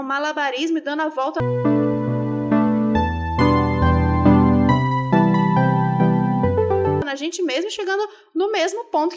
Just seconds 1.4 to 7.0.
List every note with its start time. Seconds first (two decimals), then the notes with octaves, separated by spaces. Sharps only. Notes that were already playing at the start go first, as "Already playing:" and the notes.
Already playing: B2 B4
1.64 A3 D4
2.08 B2
2.51 A3 D4
2.95 E2 A5
3.38 B2 G3 B3 D4 C6
3.82 E2 G5
4.25 B2 G3 B3 D4
4.69 C3 B5
4.91 B5
5.12 E3 G3 B3 A5
5.34 B5
5.56 C3 G5
6.00 E3 G3 B3 G5
6.43 F#2 B4
6.57 A4
6.70 G4
6.85 D3 A4